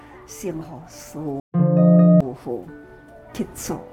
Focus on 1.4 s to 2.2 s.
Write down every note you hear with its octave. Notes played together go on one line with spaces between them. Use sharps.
D3 F3
D#5
D#5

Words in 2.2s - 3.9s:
父。去做